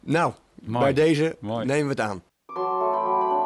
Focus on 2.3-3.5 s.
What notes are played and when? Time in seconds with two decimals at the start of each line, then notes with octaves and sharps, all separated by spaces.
2.49 D6
2.56 F#3 A5 C6
2.80 A3
2.93 G5 B5
3.05 F#3
3.21 B5
3.30 D4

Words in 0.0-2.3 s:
Nou, Mooi. bij deze Mooi. nemen we het aan.